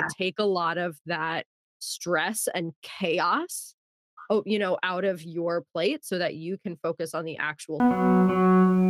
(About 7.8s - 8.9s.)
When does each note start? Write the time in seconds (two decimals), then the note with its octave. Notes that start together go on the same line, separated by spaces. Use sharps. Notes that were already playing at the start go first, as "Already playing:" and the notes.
Already playing: B3
7.91 F#3
8.29 F#3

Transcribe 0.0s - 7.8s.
know, take a lot of that stress and chaos oh, you know, out of your plate so that you can focus on the actual